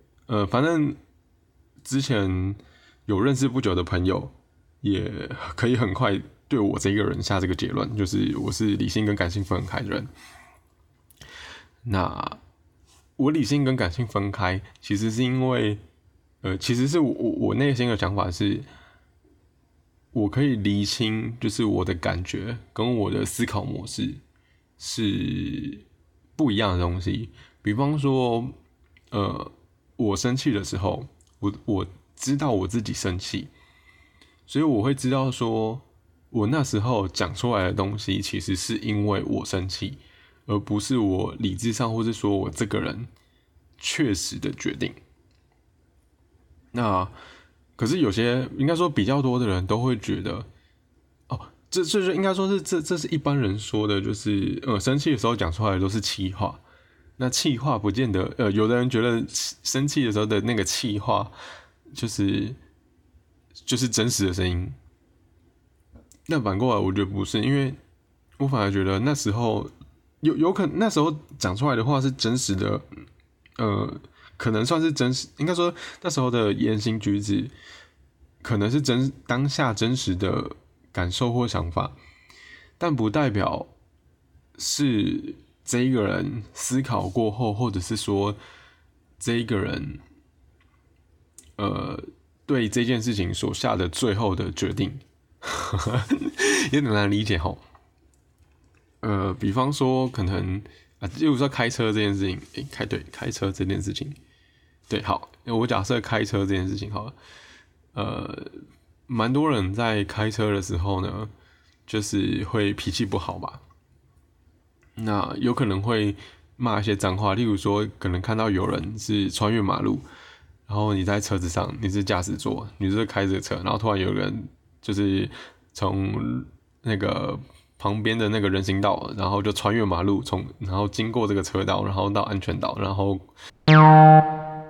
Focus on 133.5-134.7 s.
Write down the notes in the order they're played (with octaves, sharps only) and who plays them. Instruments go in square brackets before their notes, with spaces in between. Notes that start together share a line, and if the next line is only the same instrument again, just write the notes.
[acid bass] D#3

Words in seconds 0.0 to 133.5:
呃，反正之前有认识不久的朋友，也可以很快对我这个人下这个结论，就是我是理性跟感性分开的人。那我理性跟感性分开，其实是因为呃，其实是我我我内心的想法是。我可以厘清，就是我的感觉跟我的思考模式是不一样的东西。比方说，呃，我生气的时候，我我知道我自己生气，所以我会知道说，我那时候讲出来的东西，其实是因为我生气，而不是我理智上，或是说我这个人确实的决定。那。可是有些应该说比较多的人都会觉得，哦，这这就应该说是这这是一般人说的，就是呃生气的时候讲出来的都是气话。那气话不见得，呃，有的人觉得生气的时候的那个气话就是就是真实的声音。那反过来我觉得不是，因为我反而觉得那时候有有可能那时候讲出来的话是真实的，呃。可能算是真实，应该说那时候的言行举止，可能是真当下真实的感受或想法，但不代表是这个人思考过后，或者是说这一个人，呃，对这件事情所下的最后的决定，有点难理解哈。呃，比方说可能啊，例如说开车这件事情，诶，开对开车这件事情。对，好，我假设开车这件事情好了，呃，蛮多人在开车的时候呢，就是会脾气不好吧，那有可能会骂一些脏话，例如说，可能看到有人是穿越马路，然后你在车子上，你是驾驶座，你是开着车，然后突然有人就是从那个旁边的那个人行道，然后就穿越马路，从然后经过这个车道，然后到安全岛，然后。